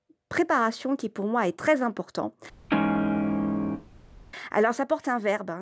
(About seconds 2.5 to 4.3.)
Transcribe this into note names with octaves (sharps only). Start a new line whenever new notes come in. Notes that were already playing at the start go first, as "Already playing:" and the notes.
G#2 E3 G#3 A#3 C#4 D#4